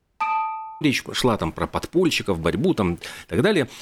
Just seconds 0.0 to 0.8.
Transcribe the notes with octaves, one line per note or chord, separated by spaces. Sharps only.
A5 D#6 D7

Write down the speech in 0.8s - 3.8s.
Речь шла там про подпольщиков, борьбу там и так далее.